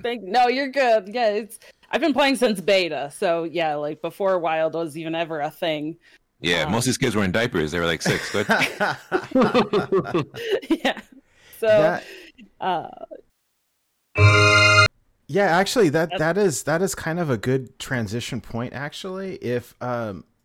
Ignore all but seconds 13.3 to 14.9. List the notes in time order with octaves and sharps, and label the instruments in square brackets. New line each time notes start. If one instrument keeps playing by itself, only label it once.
[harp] G#2 D7 E7 [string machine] D#6 F6 C7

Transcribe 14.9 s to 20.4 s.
Yeah, actually, that that is that is kind of a good transition point. Actually, if um, l-